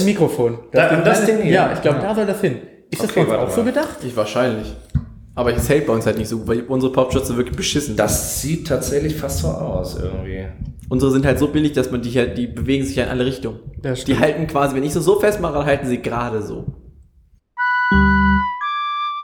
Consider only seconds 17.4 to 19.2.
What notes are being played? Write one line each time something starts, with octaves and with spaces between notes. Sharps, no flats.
B5 F#6
D2 G3
D6 G#6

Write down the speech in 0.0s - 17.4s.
dem Mikrofon. Da- Das, das Ding hier? Ja, ich glaube, da soll das hin. Ist das Okay, bei uns auch so mal. gedacht? Ich wahrscheinlich. Aber es hält bei uns halt nicht so, gut, weil unsere Popschutze wirklich beschissen sind. Das sieht tatsächlich fast so aus irgendwie. Unsere sind halt so billig, dass man die halt, die bewegen sich ja in alle Richtungen. Das Die halten quasi, wenn ich so so festmache, dann halten sie gerade so.